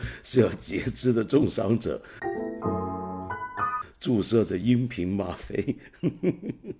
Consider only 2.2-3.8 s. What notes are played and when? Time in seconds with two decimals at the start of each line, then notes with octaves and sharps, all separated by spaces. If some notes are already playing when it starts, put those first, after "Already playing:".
2.22 F4 G4 A#6
2.35 A3 B3 E4
2.62 F#2 F#3 A3 E4 C6 D#6
3.30 B5 F#6
3.57 B5 D6 D#6 F#6 A6